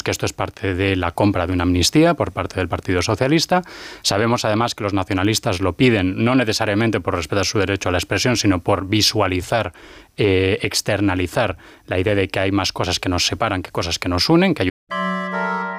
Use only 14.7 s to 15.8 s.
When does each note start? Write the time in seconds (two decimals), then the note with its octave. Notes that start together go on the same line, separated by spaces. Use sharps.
14.91 F#3 D5 E5 C6 G#6 B6
15.33 G3 A4 A#4 E5